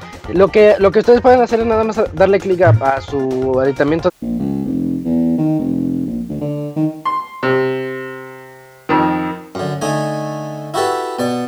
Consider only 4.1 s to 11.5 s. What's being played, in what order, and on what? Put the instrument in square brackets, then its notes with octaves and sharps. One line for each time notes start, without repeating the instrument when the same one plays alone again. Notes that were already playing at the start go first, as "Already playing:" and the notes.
[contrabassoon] A#1
C#2
F1
E2
D#3
F1
A#1
D2
D3
D#3
[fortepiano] C6
C3
F2 D#3
[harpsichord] F#2 D3
D3 A3 D#4 G#5
E4 F#4 G4 A4 B4
B2 D5